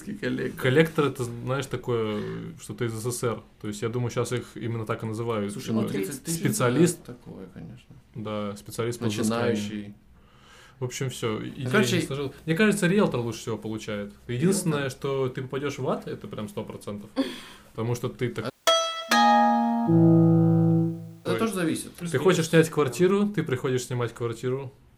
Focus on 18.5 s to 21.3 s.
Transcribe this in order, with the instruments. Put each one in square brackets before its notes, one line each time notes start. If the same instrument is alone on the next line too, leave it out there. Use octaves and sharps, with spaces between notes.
[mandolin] E5
[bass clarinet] A#3 [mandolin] D#5 G#5
[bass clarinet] A2 [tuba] E3